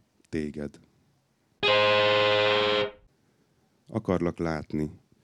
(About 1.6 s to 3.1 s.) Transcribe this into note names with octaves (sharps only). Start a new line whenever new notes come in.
G#4 C5